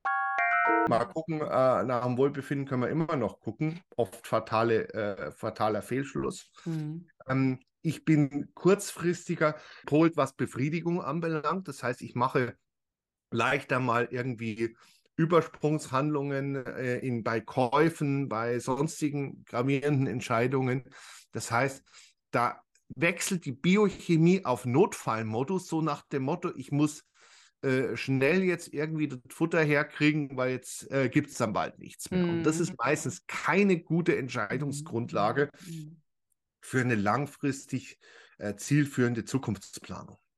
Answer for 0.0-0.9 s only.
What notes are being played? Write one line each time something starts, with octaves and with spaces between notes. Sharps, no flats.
G5 C#6 F6 G#6
F5 F6 G6 A#6 C7 D7
E6 F#6
E4 A4 A#4 F5 A#5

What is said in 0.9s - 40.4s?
Mal gucken, äh, nach dem Wohlbefinden können wir immer noch gucken, oft fatale, äh, fataler Fehlschluss. Mhm. Ähm, ich bin kurzfristiger polt, was Befriedigung anbelangt. Das heißt, ich mache leichter mal irgendwie Übersprungshandlungen äh, in, bei Käufen, bei sonstigen gravierenden Entscheidungen. Das heißt, da wechselt die Biochemie auf Notfallmodus, so nach dem Motto, ich muss äh, schnell jetzt irgendwie das Futter herkriegen, weil jetzt äh, gibt es dann bald nichts mehr. Mhm. Und das ist mhm. meistens keine gute Entscheidungsgrundlage mhm. für eine langfristig äh, zielführende Zukunftsplanung.